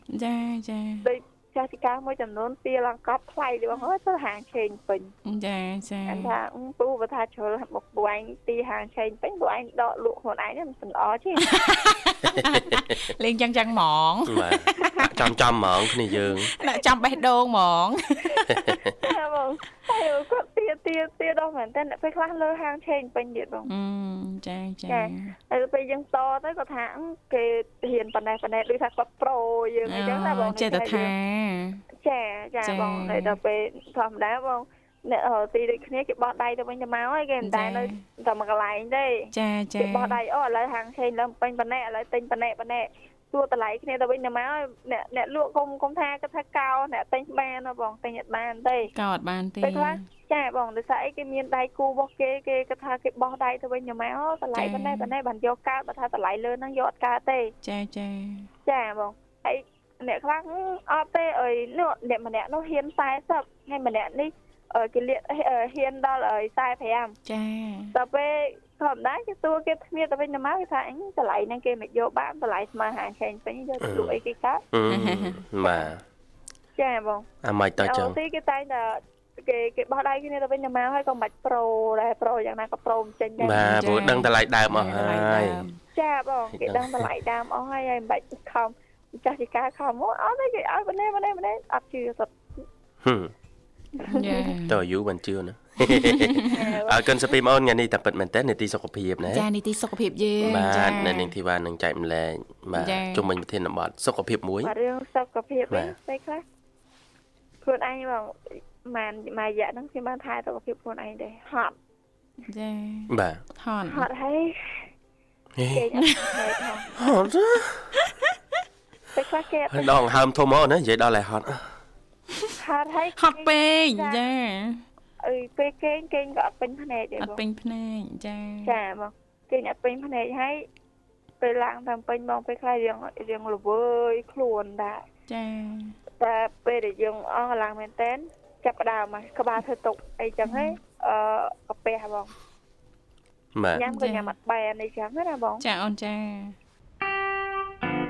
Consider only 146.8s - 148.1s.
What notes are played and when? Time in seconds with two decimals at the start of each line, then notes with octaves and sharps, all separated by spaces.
147.02 G4
147.83 D3 F3 B3